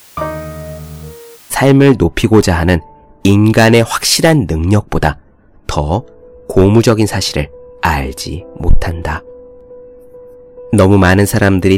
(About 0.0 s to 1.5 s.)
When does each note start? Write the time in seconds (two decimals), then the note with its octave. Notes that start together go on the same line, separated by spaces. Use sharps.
0.17 D#2 D3 D#4 D#5 A#5 D6
1.02 A#4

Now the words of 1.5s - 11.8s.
삶을 높이고자 하는 인간의 확실한 능력보다 더 고무적인 사실을 알지 못한다. 너무 많은 사람들이